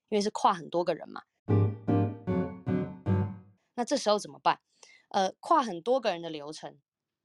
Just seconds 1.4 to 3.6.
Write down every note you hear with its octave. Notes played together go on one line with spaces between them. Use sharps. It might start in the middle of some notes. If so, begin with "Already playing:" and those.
G#2 F3 A#3 D4 G4
G#2 F3 A#3 D4 G4
F2 D3 F#3
F2 D3 F#3
G2 D3 F#3